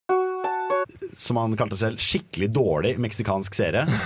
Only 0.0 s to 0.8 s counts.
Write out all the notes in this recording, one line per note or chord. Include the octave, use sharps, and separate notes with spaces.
F#4
A5
C#5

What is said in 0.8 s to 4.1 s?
som han kalte selv, skikkelig dårlig meksikansk serie.